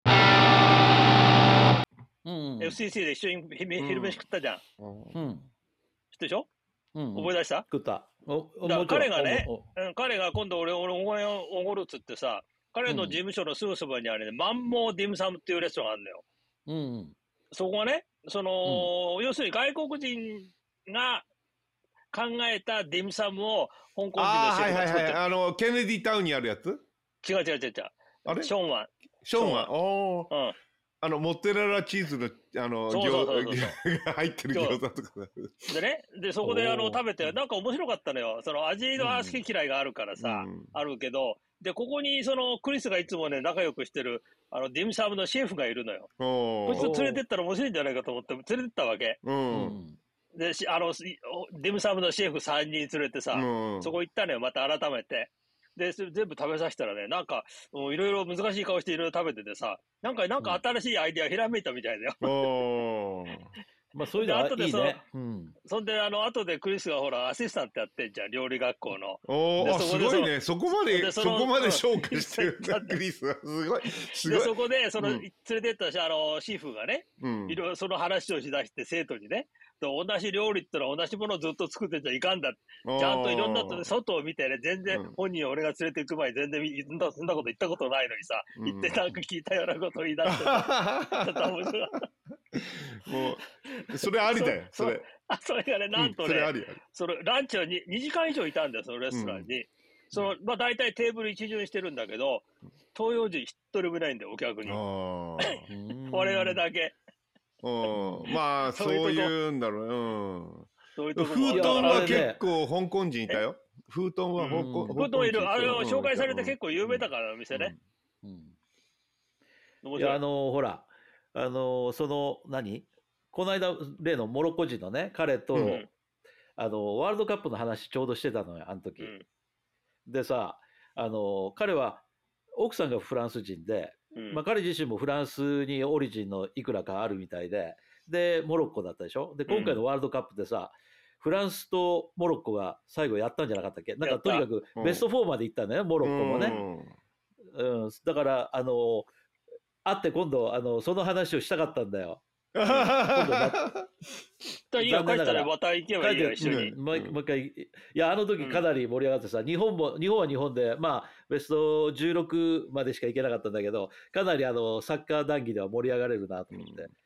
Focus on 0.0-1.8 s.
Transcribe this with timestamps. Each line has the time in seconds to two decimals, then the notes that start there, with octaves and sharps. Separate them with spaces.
0.06 B1 G3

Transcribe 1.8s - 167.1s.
うん、FCC で一緒に昼昼飯食ったじゃん。知うん、ってるでしょ？うん、思い出した？食った。おおだ彼がね うん、彼が今度俺、俺、おごれおごるっつってさ、彼の事務所のすぐそばにあるね、 Man Mo Dim Sum っていうレストランがあるのよ。うん、そこがね、その、要するに外国人が考えたディムサムを香港人のああはいはいはが作ってる。あのケネディタウンにあるやつ？違う違う違う違う。あれ？ショーンワン。ショーンは。おー。うん。あのモッツァレラチーズのあの餃が 入ってる餃子とか。でね、で、そこであの食べて、なんか面白かったのよ。その味の好き嫌いがあるからさ、うん。あるけど、で、ここにそのクリスがいつもね、仲良くしてる、あの、ディムサムのシェフがいるのよ。こいつ連れてったら面白いんじゃないかと思って、連れてったわけ。ううん。ん、で、しあの、ディムサムのシェフ3人連れてさ、うん。そこ行ったのよ、また改めて。で、それ全部食べさせたらね、なんか、いろいろ難しい顔していろいろ食べててさ、なんか、なんか新しいアイディアひらめいたみたいだよ。まあそういうのはで後でいいね。うん、そんで、あの、後でクリスがほら、アシスタントやってんじゃん、料理学校の。おーあでそこですごいね。そこまでそでそのこまで消化してる うんクリスは。すごい。すで、ごい。そこで、その、うん。連れてったし、あの、シーフがね、うん。いろいろその話をしだして、生徒にね、で同じ料理ってのは同じものをずっと作ってちゃいかんだ。ちゃんといろんなと外を見てね、全然うん。本人を俺が連れて行く前に全然そんなそんなこと言ったことないのにさ、うん。言ってなんか聞いたようなことを言い出してさ、 ちょっと面白い。もうそれありだよそれ。あ、それがね、なんとうんそれあね、りありそのランチは 2, 2時間以上いたんだよ、そのレストランに。その、まあ大体テーブル一巡してるんだけど、東洋人一人もいないんだよ、お客に。我々だけ。うん。まあ そういうんだろううん。そういうとこ封筒は結構香港人いたよ。封筒は香港うん。封筒いる。あれを紹介されて構結構有名だから、お店ね。うん。面白い。いやあのほらあのその何？この間例のモロッコ人のね彼と、うん。あのワールドカップの話ちょうどしてたのよあの時、うん。でさあの彼は奥さんがフランス人で、うん。まあ、彼自身もフランスにオリジンのいくらかあるみたいででモロッコだったでしょ？で今回のワールドカップでさ、フランスとモロッコが最後やったんじゃなかったっけ？なんかとにかくベスト4まで行ったんだよ、モロッコもね。うん、だからあの会って今度あのその話をしたかったんだよ。帰ったらまた行けばいいよ、一緒に。もう一回い やあの時かなり盛り上がってさ、日本も日本は日本でまあベスト16までしか行けなかったんだけどかなりあのサッカー談義では盛り上がれるなと思って、